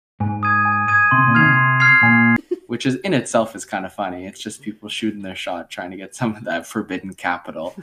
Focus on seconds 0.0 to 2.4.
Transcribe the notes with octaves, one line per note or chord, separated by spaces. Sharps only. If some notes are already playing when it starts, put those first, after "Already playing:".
G#2 G#5
D#6 G#6 D#7
G#5
D#6 G#6 D#7
C3 C6
A#2
D#3 F6 G#6 C7 F7
C3
C6
F6 G#6 C7 F7
A#2 G#5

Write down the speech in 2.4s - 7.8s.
which is in itself is kind of funny. It's just people shooting their shot, trying to get some of that forbidden capital.